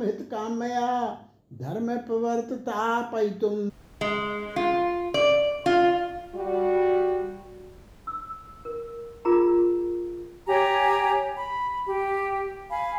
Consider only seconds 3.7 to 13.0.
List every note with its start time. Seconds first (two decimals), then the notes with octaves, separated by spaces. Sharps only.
4.01 G#3
4.56 F4
5.14 D5
5.66 F4
6.35 G3 F#4
8.07 E6
8.65 A#4
9.25 F4 G#4 A#4 A#5
10.47 G4 C#5 G#5 A#5
11.35 B5
11.88 G4
12.70 F5 G#5 B5